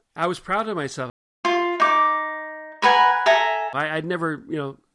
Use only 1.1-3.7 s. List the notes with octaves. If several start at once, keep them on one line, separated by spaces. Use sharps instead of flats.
F4
D#4 D6
A#4 B4 F#5 G#5
A4 E5 G#5 A#5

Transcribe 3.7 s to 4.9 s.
I, would never, you know,